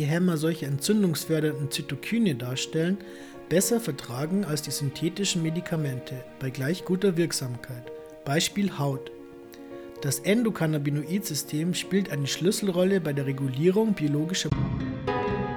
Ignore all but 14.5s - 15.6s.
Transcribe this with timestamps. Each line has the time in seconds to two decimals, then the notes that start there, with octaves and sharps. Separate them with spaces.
14.51 C3 G#3
14.80 C4
15.07 G2 B3 G#4
15.27 C2 G3